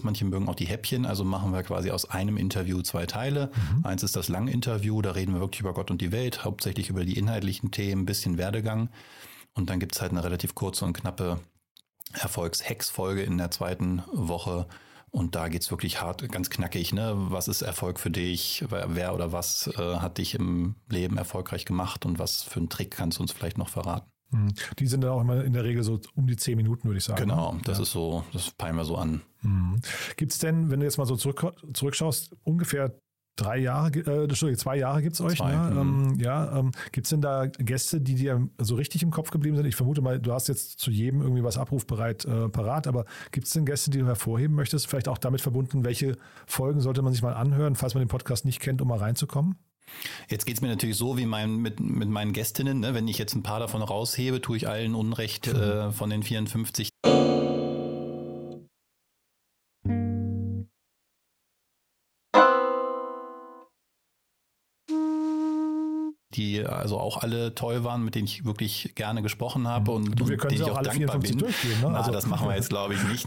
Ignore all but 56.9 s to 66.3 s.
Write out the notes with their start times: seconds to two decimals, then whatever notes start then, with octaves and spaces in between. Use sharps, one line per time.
57.04 F2 D3 A#3 B3 C#4
59.85 G2 A#3
62.34 B3 C4 E4 D#5 F#5
64.89 D#4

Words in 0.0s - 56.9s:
Manche mögen auch die Häppchen, also machen wir quasi aus einem Interview zwei Teile. Mhm. Eins ist das Langinterview, da reden wir wirklich über Gott und die Welt, hauptsächlich über die inhaltlichen Themen, bisschen Werdegang. Und dann gibt's halt eine relativ kurze und knappe Erfolgshex-Folge in der zweiten Woche, und da geht's wirklich hart, ganz knackig. Ne? Was ist Erfolg für dich? Wer oder was äh, hat dich im Leben erfolgreich gemacht und was für einen Trick kannst du uns vielleicht noch verraten? Mhm. Die sind dann auch immer in der Regel so um die zehn Minuten, würde ich sagen. Genau, ne? das ja. ist so, das peilen wir so an. Mhm. Gibt es denn, wenn du jetzt mal so zurück, zurückschaust, ungefähr drei Jahre, äh, Entschuldigung, zwei Jahre gibt es euch. Zwei, ne? Mhm. Ähm, ja, ähm, gibt es denn da Gäste, die dir so richtig im Kopf geblieben sind? Ich vermute mal, du hast jetzt zu jedem irgendwie was abrufbereit äh, parat, aber gibt es denn Gäste, die du hervorheben möchtest? Vielleicht auch damit verbunden, welche Folgen sollte man sich mal anhören, falls man den Podcast nicht kennt, um mal reinzukommen? Jetzt geht's mir natürlich so wie mein, mit, mit meinen Gästinnen. Ne? Wenn ich jetzt ein paar davon raushebe, tue ich allen Unrecht äh, von den 54,